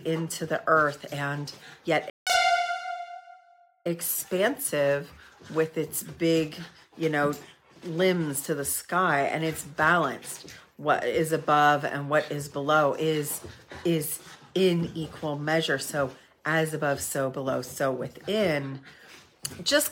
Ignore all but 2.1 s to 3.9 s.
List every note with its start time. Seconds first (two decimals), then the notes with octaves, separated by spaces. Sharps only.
2.27 F5 F#5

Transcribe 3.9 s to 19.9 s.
expansive with its big, you know, limbs to the sky and it's balanced. What is above and what is below is is in equal measure. So as above, so below, so within just